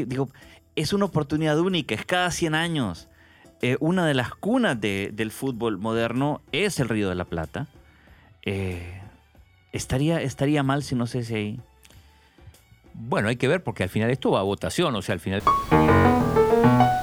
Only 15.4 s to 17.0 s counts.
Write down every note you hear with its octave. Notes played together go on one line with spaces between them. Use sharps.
C#6
D#2
F#1
B3
D#1
A4
A#3
B2
F#5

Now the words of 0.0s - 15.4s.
Digo, es una oportunidad única, es cada 100 años. Eh, una de las cunas del fútbol moderno es el Río de la Plata. estaría, estaría mal si no se hace ahí. Bueno, hay que ver porque al final esto va a votación, o sea, al final